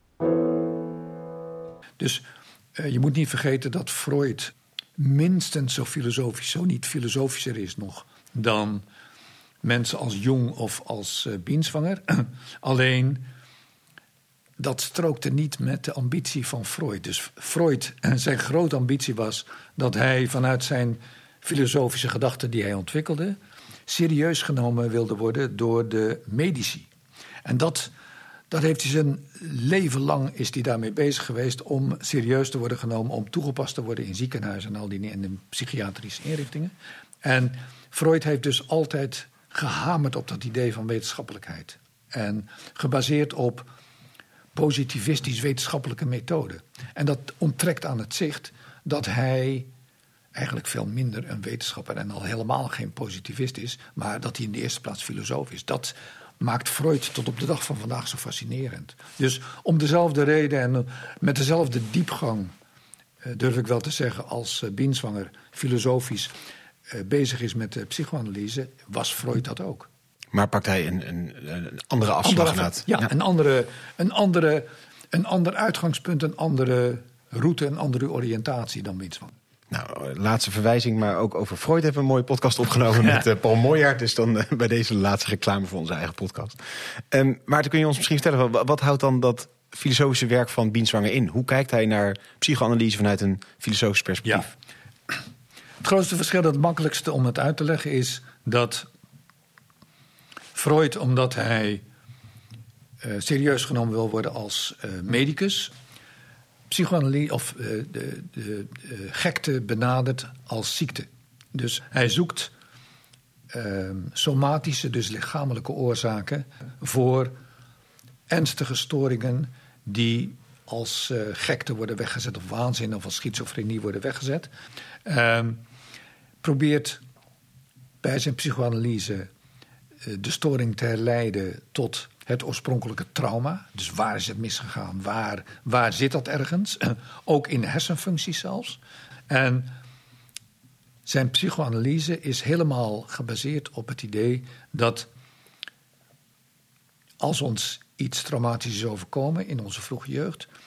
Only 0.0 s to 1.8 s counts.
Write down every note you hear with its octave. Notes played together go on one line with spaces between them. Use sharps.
E3 B3 A4 C5 C#5